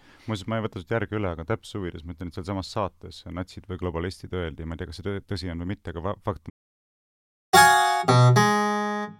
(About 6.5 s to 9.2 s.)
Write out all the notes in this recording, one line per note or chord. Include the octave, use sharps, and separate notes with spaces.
F#4 F5 F#5 G#5 D#6
B2
G#3